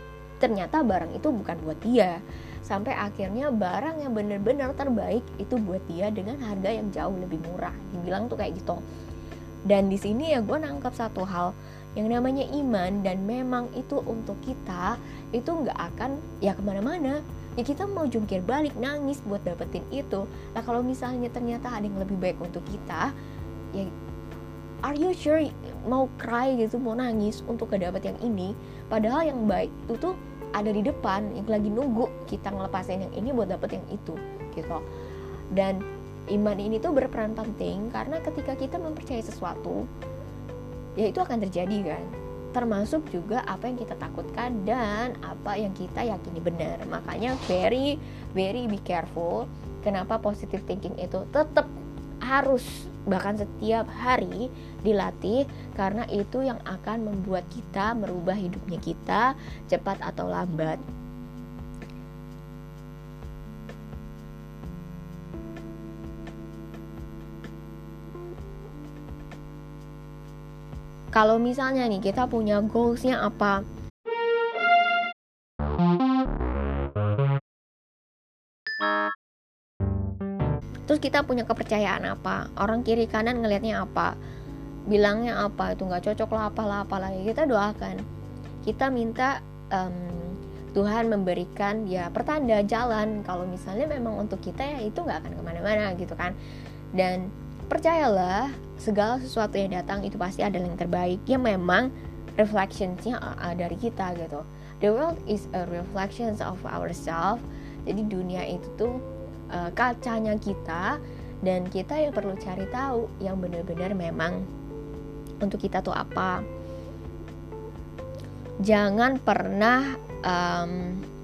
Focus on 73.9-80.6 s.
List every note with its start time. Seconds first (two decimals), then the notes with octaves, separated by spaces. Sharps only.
74.09 A#4
74.58 F5
75.59 D2
75.78 F3
76.00 C4
76.25 D1
76.39 B1
76.54 C#2
76.96 G#2
77.18 C#3
78.67 A6
78.81 G#3 D#4 C#6 E6 G#6
79.80 D2 G2
80.21 G3
80.40 D2 B2 D3 D#3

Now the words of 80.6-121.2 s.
Terus kita punya kepercayaan apa? Orang kiri kanan ngelihatnya apa? Bilangnya apa? Itu nggak cocok lah apalah apalah. Kita doakan. Kita minta um, Tuhan memberikan ya pertanda jalan. Kalau misalnya memang untuk kita ya itu nggak akan ke mana-mana gitu kan. Dan percayalah segala sesuatu yang datang itu pasti adalah yang terbaik. Ya memang reflectionsnya uh, dari kita gitu. The world is a reflection of ourselves. Jadi dunia itu tuh uh, kacanya kita dan kita yang perlu cari tahu yang benar-benar memang untuk kita tuh apa. Jangan pernah um,